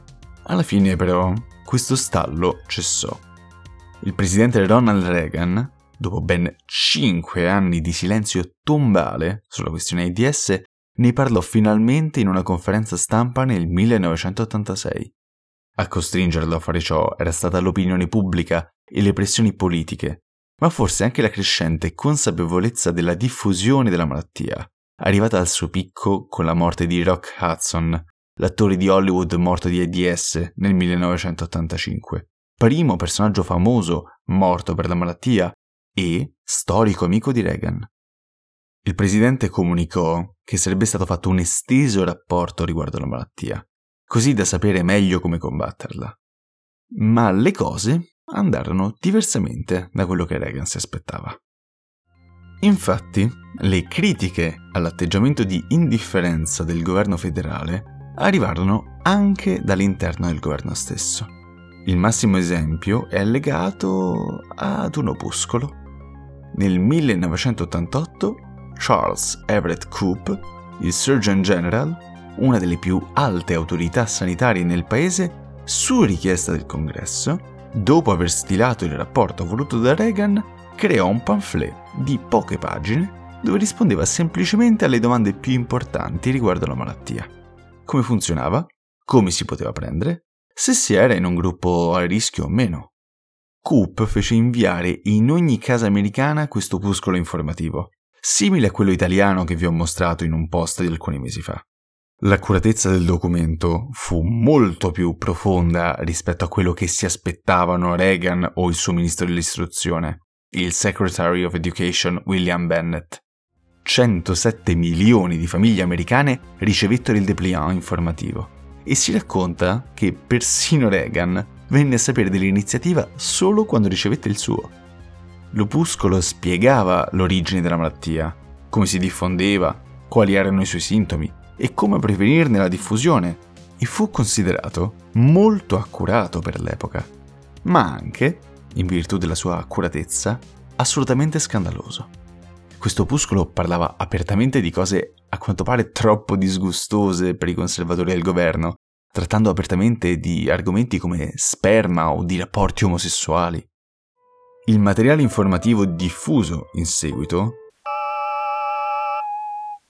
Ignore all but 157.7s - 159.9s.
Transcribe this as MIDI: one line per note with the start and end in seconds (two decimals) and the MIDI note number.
157.86 159.20 74
157.86 159.73 80
157.86 159.20 88